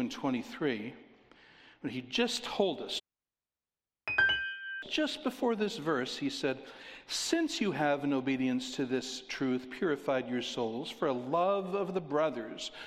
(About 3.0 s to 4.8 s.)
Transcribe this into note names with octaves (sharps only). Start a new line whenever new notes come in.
D#7
G6
F#7